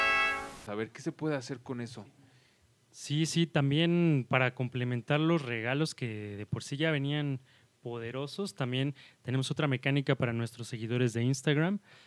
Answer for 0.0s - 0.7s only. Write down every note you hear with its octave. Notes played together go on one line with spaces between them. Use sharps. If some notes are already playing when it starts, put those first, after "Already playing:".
Already playing: A3 C#4 G4 C#5 E5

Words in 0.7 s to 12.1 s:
A ver, ¿qué se puede hacer con eso? Sí, sí, también para complementar los regalos que de por sí ya venían poderosos. También tenemos otra mecánica para nuestros seguidores de Instagram.